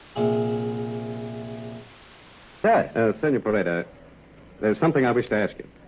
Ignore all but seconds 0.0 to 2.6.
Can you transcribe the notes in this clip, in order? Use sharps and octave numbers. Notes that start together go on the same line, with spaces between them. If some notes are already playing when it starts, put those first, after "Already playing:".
A#1 C3 G#4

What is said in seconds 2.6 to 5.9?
us. Uh, Senor Pareda, there's something I wish to ask you.